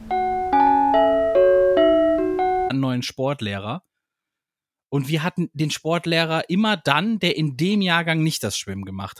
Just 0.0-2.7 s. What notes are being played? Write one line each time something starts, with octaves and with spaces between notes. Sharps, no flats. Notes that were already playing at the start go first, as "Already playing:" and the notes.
Already playing: A3
F#4 F#5
C#4 G#5
A5
G#5
A4 E5
F#4 C#5
D#4 E5
F#4
F#5